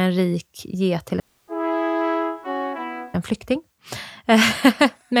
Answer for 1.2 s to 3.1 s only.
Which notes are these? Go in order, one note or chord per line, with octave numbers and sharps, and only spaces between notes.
E4 G#4
C#4 F#4
B3 E4